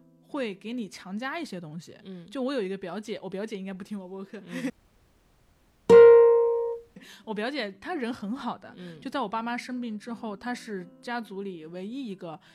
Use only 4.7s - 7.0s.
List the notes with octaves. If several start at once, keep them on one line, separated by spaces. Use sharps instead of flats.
A#4 C5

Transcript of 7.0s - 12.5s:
我表姐她人很好的，嗯，就在我爸妈生病之后，她是家族里唯一一个，